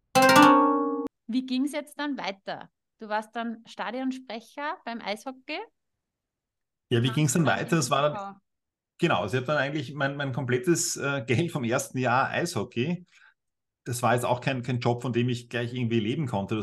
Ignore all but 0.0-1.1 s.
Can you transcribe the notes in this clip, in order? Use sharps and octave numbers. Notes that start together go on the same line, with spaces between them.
C4
C5
A#4
D4
C#4